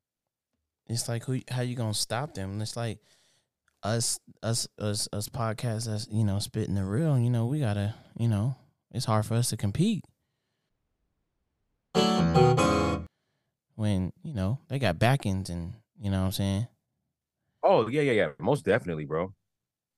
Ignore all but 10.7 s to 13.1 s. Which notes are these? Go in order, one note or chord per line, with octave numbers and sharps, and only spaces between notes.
F#3 A3 D4 E4
E2
B2 D#3
E2 G#2 C#3 C#6 D#6